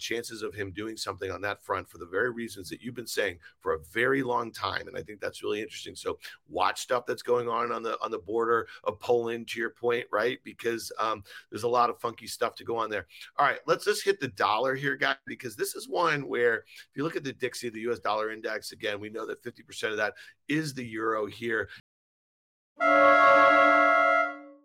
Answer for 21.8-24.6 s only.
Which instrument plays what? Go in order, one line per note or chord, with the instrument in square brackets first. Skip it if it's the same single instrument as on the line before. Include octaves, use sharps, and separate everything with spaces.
[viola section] D4 C#5 [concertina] E5 F5